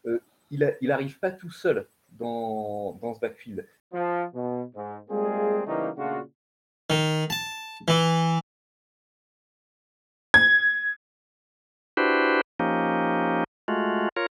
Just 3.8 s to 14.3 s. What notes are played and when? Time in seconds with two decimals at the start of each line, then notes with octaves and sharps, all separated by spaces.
3.93 F3
4.34 B2
4.75 G#2
5.09 G3 G#3 A#3 C4 F4 G#4
5.67 C#3 E3 G3 A3 A#3 D#4
5.97 A#2 C#3 A3 D4 F4 F#4
6.90 D#3
7.30 A5
7.88 E3
10.34 G#6
11.97 D4 E4 F#4 G4 B4 C5
12.60 F3 A#3 C#4 D#4 G4
13.68 G#3 A3 F4 F#4
14.16 F4 A#4 C#5